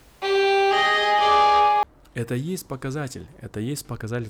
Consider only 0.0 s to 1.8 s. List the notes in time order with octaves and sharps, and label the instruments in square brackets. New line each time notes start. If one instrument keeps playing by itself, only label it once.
[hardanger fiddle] G4
[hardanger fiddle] G#4 [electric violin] D#5
[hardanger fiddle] G#4 [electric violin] D5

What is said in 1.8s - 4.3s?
Это есть показатель, это есть показатель